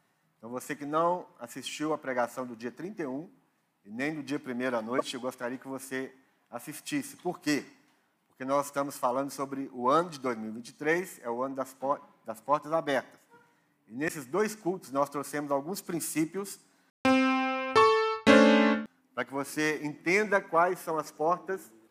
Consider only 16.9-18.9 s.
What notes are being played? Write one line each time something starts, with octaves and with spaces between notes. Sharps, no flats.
C4
A4 A5 C#6
A3 C#4 D4 C5